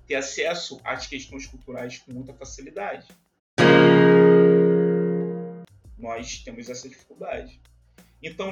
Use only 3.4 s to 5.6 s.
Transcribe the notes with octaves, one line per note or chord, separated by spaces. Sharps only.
C#3 F3 G#3 A#3